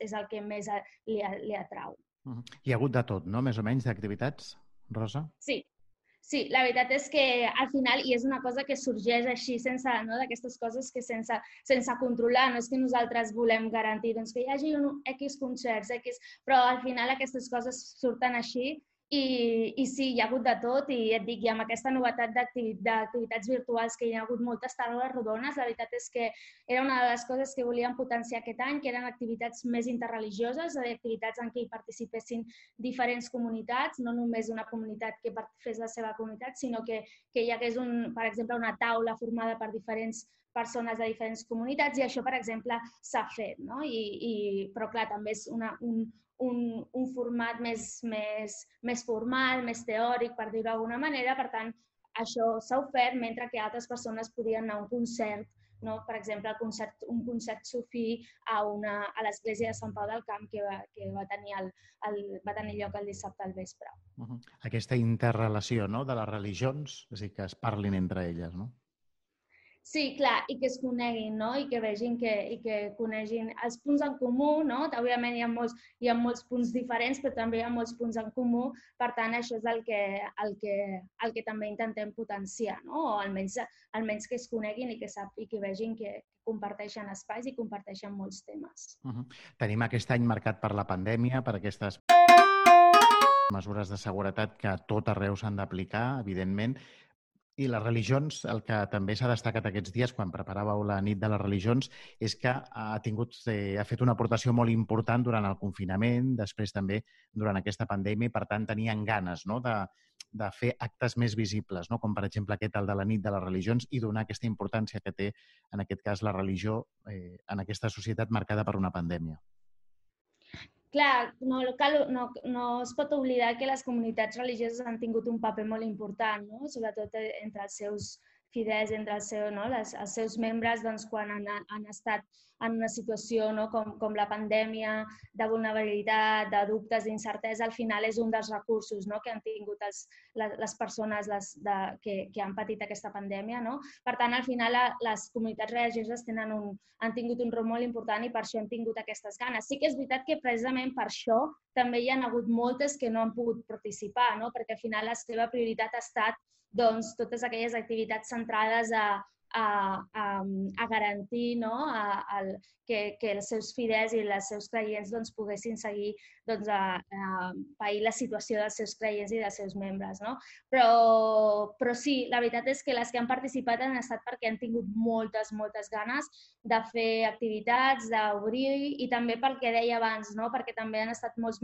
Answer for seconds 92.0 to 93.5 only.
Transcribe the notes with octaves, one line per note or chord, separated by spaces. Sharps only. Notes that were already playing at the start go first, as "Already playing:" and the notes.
F4
F4
G4
F4
G#4
A#4
G#4
C#5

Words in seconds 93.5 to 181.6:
mesures de seguretat que tot arreu s'han d'aplicar, evidentment. I les religions, el que també s'ha destacat aquests dies quan preparàveu la nit de les religions és que ha, tingut, eh, ha fet una aportació molt important durant el confinament, després també durant aquesta pandèmia, i per tant tenien ganes no? de, de fer actes més visibles, no? com per exemple aquest, el de la nit de les religions, i donar aquesta importància que té, en aquest cas, la religió eh, en aquesta societat marcada per una pandèmia clar, no, cal, no, no es pot oblidar que les comunitats religioses han tingut un paper molt important, no? sobretot eh, entre els seus fidels entre el seu, no? Les, els seus membres doncs, quan han, han estat en una situació no? com, com la pandèmia, de vulnerabilitat, de dubtes, d'incertesa, al final és un dels recursos no? que han tingut els, les, les persones les, de, que, que han patit aquesta pandèmia. No? Per tant, al final les comunitats religioses tenen un, han tingut un rol molt important i per això han tingut aquestes ganes. Sí que és veritat que precisament per això també hi ha hagut moltes que no han pogut participar, no? perquè al final la seva prioritat ha estat doncs, totes aquelles activitats centrades a, a, a, a garantir no? a, a, que, que els seus fidels i els seus creients doncs, poguessin seguir doncs, a, a pair la situació dels seus creients i dels seus membres. No? Però, però sí, la veritat és que les que han participat han estat perquè han tingut moltes, moltes ganes de fer activitats, d'obrir i també pel que deia abans, no? perquè també han estat molts